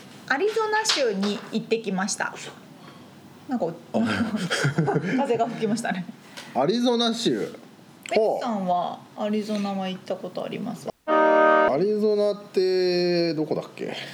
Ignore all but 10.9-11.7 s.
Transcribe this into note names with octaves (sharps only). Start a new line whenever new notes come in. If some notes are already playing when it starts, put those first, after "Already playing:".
G3 A#3 D#4